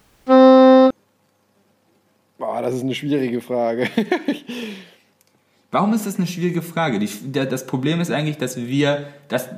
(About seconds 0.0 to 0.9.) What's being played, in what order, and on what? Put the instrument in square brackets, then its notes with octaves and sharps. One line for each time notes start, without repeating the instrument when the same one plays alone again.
[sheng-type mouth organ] C4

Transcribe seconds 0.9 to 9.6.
Boah, das ist eine schwierige Frage. Warum ist das eine schwierige Frage? Die, der, das Problem ist eigentlich, dass wir, dass,